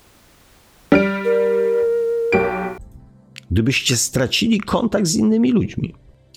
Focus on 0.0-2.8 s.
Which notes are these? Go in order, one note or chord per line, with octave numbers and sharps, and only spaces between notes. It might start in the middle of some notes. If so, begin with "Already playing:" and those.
G3 F6 D7
A#4
B1 G4 D7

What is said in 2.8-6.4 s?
gdybyście stracili kontakt z innymi ludźmi?